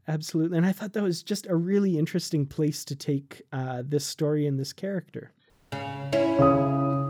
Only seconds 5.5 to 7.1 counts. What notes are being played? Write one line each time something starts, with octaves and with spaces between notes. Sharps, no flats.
C#3
C#4 E4
C#3 D#6